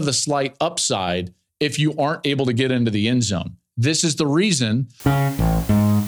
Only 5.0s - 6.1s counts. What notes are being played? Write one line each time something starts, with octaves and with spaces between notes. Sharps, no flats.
C#3
A1
G#2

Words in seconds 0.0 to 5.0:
of the slight upside if you aren't able to get into the end zone. This is the reason